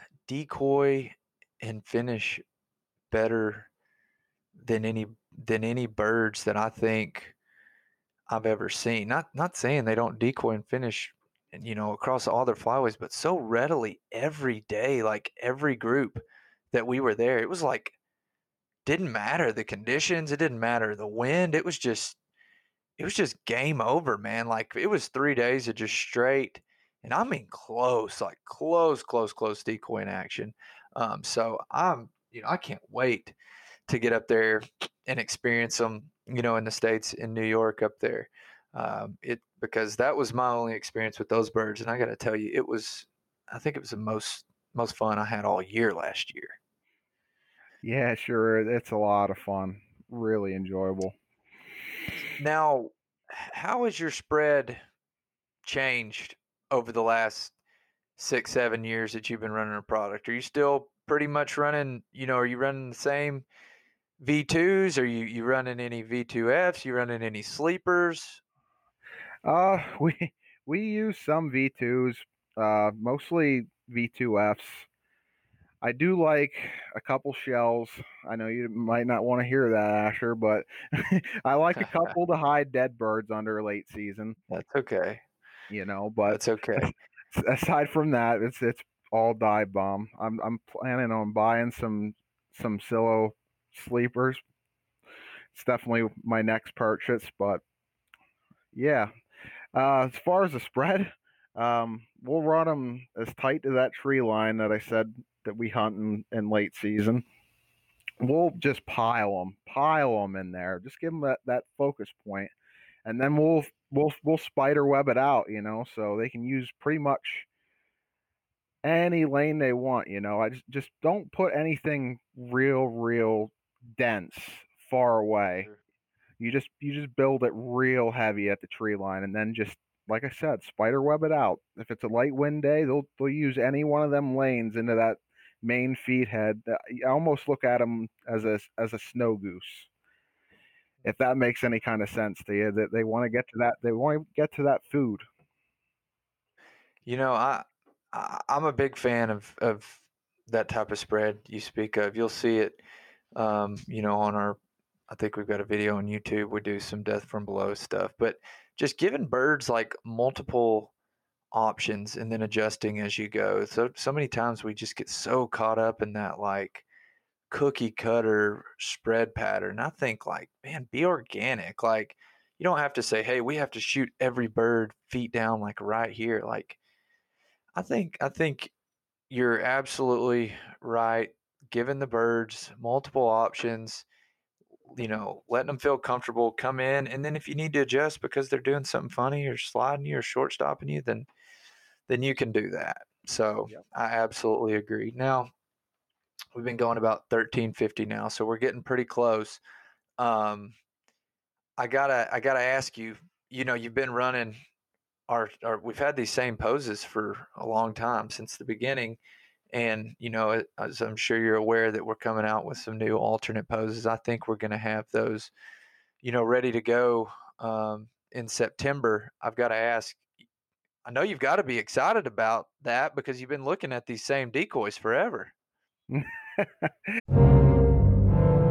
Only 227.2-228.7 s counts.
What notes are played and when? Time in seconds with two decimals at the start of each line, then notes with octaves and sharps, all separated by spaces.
227.32 F#1 C2 F#2 C3 A#3
227.88 G1
228.26 A#2 D3 E3 F3